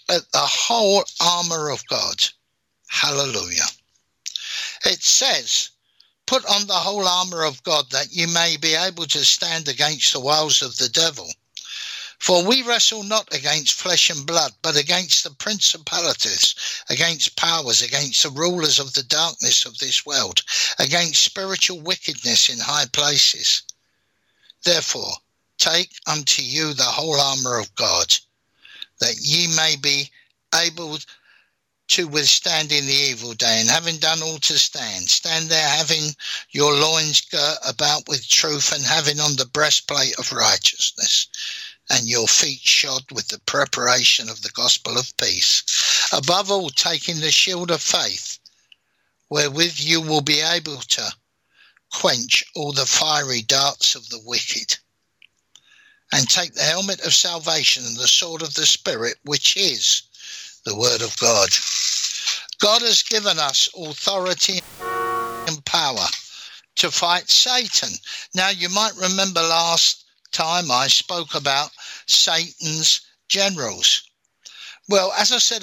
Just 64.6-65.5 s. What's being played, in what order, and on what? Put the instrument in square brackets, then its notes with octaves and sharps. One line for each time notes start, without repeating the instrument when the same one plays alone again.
[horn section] A#2 F#3 F#4 A#4